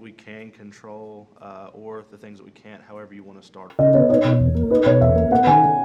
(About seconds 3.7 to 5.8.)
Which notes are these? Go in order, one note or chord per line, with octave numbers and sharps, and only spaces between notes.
C#3 D#5
B3 C#5
D#4 C#5
B2
E2
A#3
D#4 B4
B2 C#5
E2 E5
A#3
B3 F#5
D#3 G#5